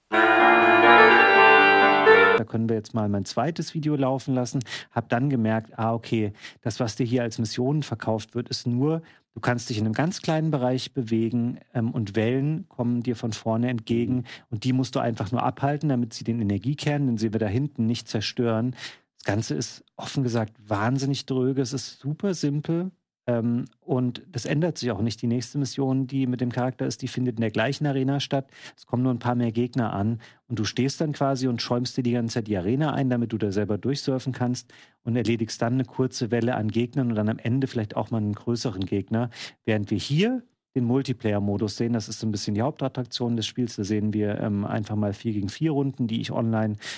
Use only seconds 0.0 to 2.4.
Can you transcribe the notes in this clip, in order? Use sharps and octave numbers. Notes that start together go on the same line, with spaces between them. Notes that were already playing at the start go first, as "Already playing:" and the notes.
A2 F4
E3 A#3 D4
A2
E3 A#3 D4 A#4
A4
G2 G4
D3 A3 D4
G2
D3 A3 D4
G2 A4
A#4
A4